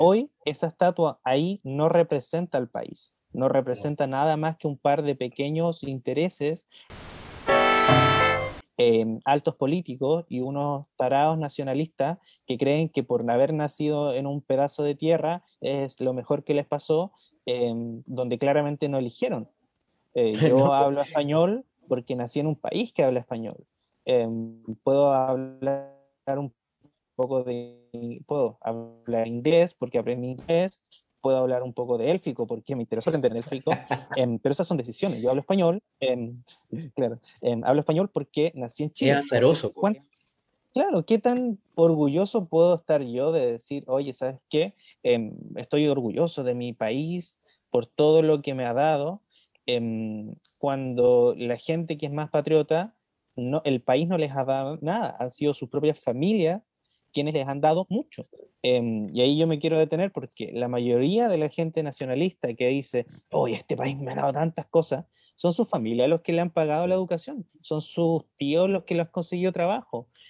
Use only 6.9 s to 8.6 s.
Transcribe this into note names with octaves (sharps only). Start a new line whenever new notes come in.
G3 B3 E4 G4 A4 C#5 D#5
G1 C3 D#5 F#5
C5